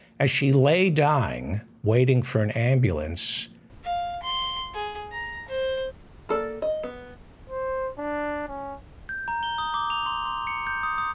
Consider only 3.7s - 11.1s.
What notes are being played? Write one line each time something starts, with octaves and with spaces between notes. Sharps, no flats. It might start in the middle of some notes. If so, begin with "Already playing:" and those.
F5
C6
G#4
A#5
C5
A#3 A4 D5
D#5
B3
C5
D4
C#4
G6
A#5
G7
D#6
D6
F7
C6
C6
C#7
G6
D#6
D#6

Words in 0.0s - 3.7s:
As she lay dying, waiting for an ambulance,